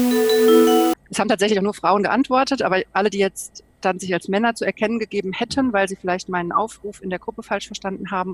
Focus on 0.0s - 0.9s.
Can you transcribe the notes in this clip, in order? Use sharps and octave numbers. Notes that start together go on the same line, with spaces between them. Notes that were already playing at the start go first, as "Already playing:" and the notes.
Already playing: B3
A4
A4
E4
F#5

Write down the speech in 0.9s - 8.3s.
es haben tatsächlich auch nur Frauen geantwortet, aber alle, die jetzt dann sich als Männer zu erkennen gegeben hätten, weil sie vielleicht meinen Aufruf in der Gruppe falsch verstanden haben